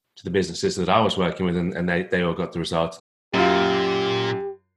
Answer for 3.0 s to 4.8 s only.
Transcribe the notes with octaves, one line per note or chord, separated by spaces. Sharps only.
F#2 A#2 F4 G4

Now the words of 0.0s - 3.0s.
to the businesses that I was working with, and, and they they all got the results.